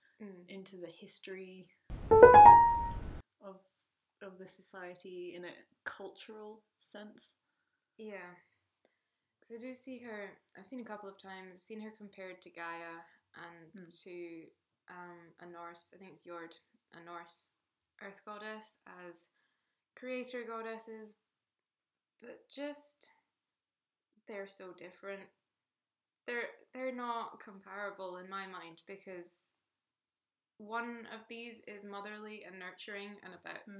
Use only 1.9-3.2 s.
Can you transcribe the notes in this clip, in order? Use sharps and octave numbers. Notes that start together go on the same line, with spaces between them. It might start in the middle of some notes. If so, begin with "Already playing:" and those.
A4
B4
G#5
A#5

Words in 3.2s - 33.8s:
of of the society in a cultural sense. Yeah. Because I do see her, I've seen a couple of times, I've seen her compared to Gaia and Hmm. to um, a Norse, I think it's Jord, a Norse earth goddess as creator goddesses, but just they're so different. They're they're not comparable in my mind because one of these is motherly and nurturing and about Mhm.